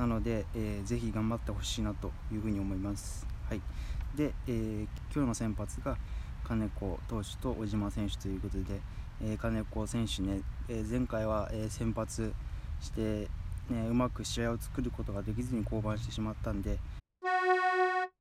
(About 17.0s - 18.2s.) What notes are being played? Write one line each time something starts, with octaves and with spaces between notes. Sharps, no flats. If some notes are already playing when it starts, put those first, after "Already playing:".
F#4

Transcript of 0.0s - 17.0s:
なので、えー、ぜひ頑張ってほしいなというふうに思います、はい、で、えー、今日の先発が金子投手と小島選手ということで、えー、金子選手ね、えー、前回は、え、先発して、ね、うまく試合を作ることができずに降板してしまったんで、